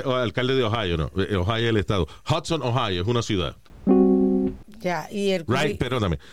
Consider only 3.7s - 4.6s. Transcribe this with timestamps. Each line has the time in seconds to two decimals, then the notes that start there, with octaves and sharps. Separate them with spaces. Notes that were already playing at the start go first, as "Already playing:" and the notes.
3.87 G3 C4 F#4